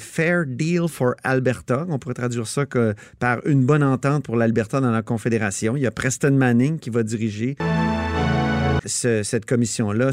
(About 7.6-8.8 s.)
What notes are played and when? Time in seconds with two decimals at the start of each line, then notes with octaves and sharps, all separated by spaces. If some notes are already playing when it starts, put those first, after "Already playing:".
Already playing: E2 E3 A3 A5
7.74 A5
8.13 E2 C#3 E3 A3 F#5